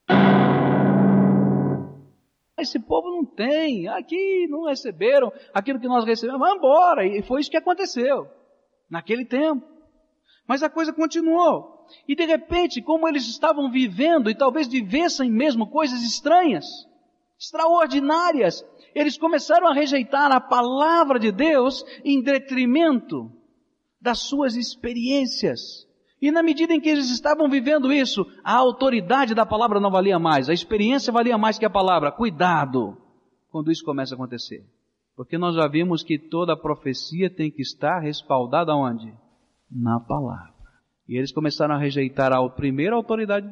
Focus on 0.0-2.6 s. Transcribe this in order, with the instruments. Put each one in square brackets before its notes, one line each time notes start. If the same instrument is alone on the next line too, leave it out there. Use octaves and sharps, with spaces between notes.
[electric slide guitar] G2 C#3 G3 B3 F#4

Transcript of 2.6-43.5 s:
esse povo não tem, aqui não receberam aquilo que nós recebemos, vamos embora. E foi isso que aconteceu, naquele tempo. Mas a coisa continuou. E de repente, como eles estavam vivendo e talvez vivessem mesmo coisas estranhas, extraordinárias, eles começaram a rejeitar a palavra de Deus em detrimento das suas experiências. E na medida em que eles estavam vivendo isso, a autoridade da palavra não valia mais, a experiência valia mais que a palavra. Cuidado quando isso começa a acontecer. Porque nós já vimos que toda profecia tem que estar respaldada onde? Na palavra. E eles começaram a rejeitar a primeira autoridade